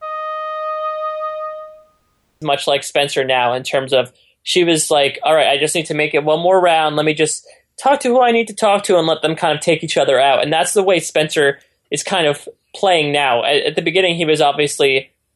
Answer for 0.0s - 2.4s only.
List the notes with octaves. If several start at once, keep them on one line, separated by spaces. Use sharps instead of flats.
D#5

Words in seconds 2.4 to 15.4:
much like Spencer now in terms of she was like, all right, I just need to make it one more round. Let me just talk to who I need to talk to and let them kind of take each other out. And that's the way Spencer is kind of playing now. At, at the beginning, he was obviously